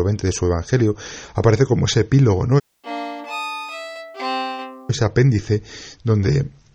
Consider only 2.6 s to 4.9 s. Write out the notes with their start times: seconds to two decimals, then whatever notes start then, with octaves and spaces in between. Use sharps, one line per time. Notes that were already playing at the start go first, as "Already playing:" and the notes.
2.84 A#3 D4
3.26 A5 D#6
3.70 E5
4.15 C4 G4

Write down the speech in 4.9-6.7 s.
ese apéndice donde